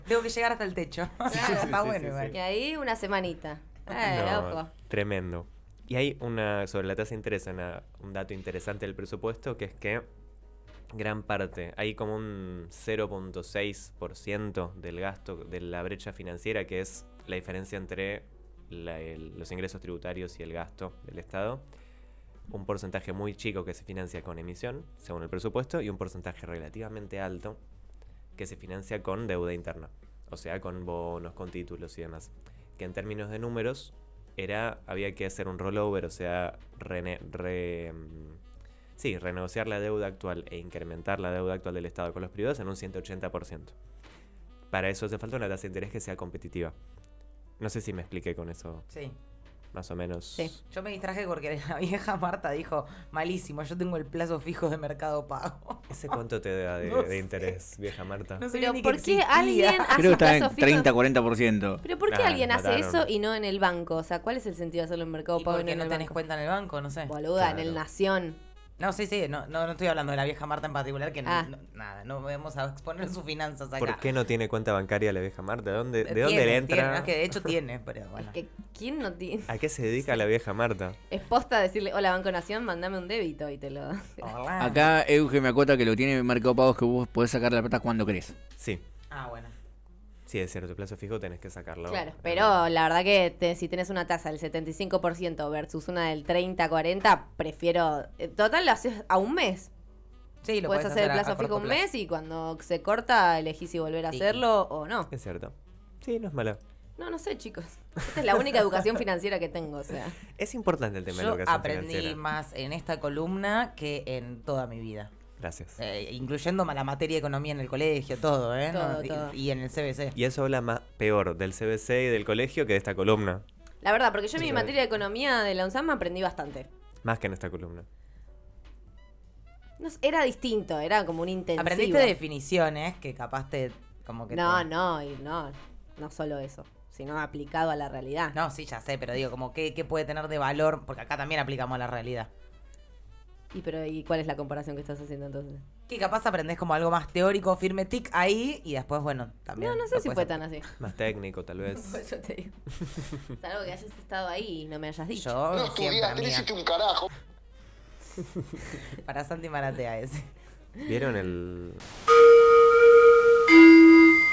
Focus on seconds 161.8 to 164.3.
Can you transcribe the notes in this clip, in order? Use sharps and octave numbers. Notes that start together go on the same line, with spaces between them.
A#4 D#6
E4 C7